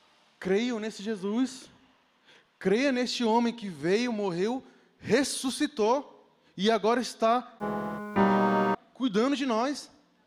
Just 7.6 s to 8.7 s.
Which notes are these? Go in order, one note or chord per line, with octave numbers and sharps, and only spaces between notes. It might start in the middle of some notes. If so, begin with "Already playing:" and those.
Already playing: D2 C#3 E3 G#3
B2 F#3 G3 A#3 D#4